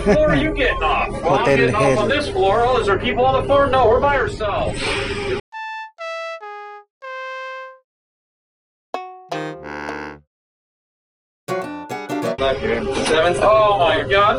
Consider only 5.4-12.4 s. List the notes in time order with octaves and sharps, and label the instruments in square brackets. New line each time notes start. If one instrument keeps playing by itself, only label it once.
[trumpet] A5
E5
G#4
C5
[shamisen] F#4
[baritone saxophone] D#3 [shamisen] F3 G3
[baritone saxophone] D2
[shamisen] D#3
[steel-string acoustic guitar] F3 F#3 F#4 F5
F2 D4
G3 G#4 F#5
F#3 D4 G4 A4 F5
E3 F#3 A#3 C#5 D5 E5